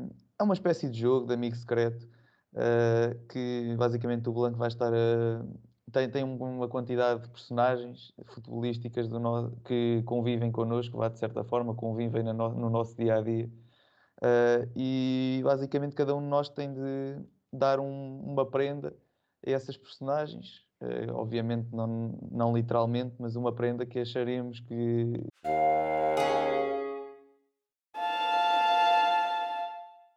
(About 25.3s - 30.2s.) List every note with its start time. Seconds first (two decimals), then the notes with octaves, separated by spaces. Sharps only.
25.45 D#2 F5
26.17 C#4 G#4
27.99 F5 A5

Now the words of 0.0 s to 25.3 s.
é uma espécie de jogo de amigo secreto, uh, que basicamente o Blanco vai estar a tem, tem um- uma quantidade de personagens futebolísticas do no- que convivem connosco, vá de certa forma, convivem no, no nosso dia a dia. E basicamente cada um de nós tem de dar um- uma prenda a essas personagens. Uh, obviamente, não, não literalmente, mas uma prenda que acharíamos que,